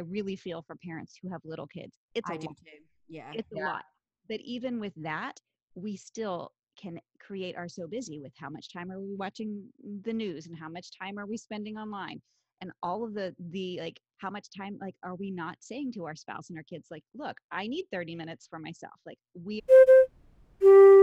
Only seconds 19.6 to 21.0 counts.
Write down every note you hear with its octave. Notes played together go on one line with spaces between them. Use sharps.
C5
C5
G4